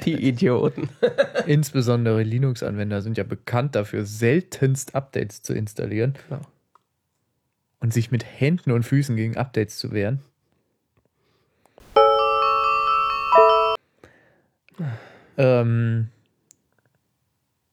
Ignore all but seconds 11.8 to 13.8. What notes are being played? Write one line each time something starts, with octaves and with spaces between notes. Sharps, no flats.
A4 C#5 G#5 E6
D6
C#6
D6
E6
C#6
A4 E5 B5 D6
E6